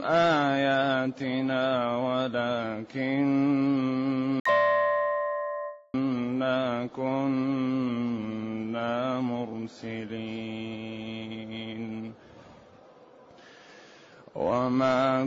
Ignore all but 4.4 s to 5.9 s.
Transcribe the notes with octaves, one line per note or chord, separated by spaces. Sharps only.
D5 E5 C6 A#6